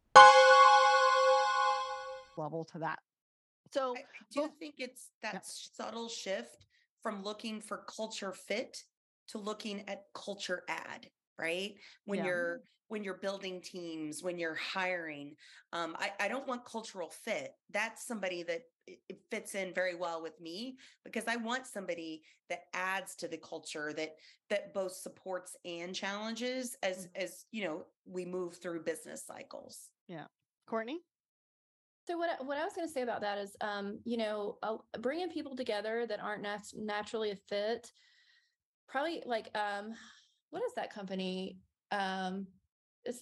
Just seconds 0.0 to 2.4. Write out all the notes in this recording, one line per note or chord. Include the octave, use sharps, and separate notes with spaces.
C5 G#5 C6 C#6 F#6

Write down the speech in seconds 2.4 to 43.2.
level to that. So I do think it's that yeah. subtle shift from looking for culture fit to looking at culture add. Right when Yeah. you're when you're building teams when you're hiring um, I, I don't want cultural fit that's somebody that it it fits in very well with me because i want somebody that adds to the culture that that both supports and challenges as as you know we move through business cycles Yeah, Courtney? So what I, what I was going to say about that is, um, you know, uh, bringing people together that aren't nat- naturally a fit. Probably like, um, what is that company? Um, it's